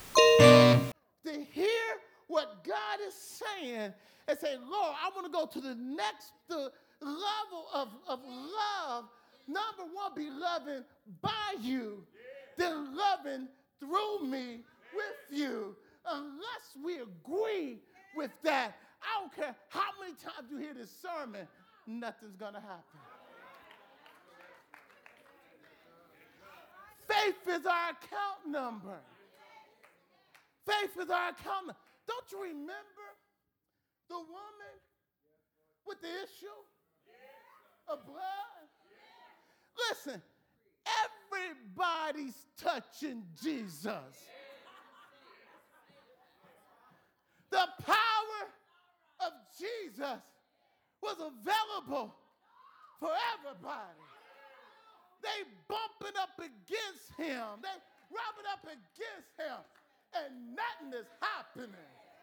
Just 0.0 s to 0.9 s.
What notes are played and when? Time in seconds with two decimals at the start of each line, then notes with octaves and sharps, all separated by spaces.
0.15 A#4 D#5 C6
0.40 B2 D4 D6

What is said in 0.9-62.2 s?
to hear what God is saying and say, Lord, I want to go to the next the level of, of love. Number one, be loving by you, then loving through me with you. Unless we agree with that, I don't care how many times you hear this sermon, nothing's going to happen. Faith is our account number. Faith is our account number. Don't you remember the woman with the issue of blood? Listen, everybody's touching Jesus. The power of Jesus was available for everybody. They bumping up against him. They rubbing up against him. And nothing is happening.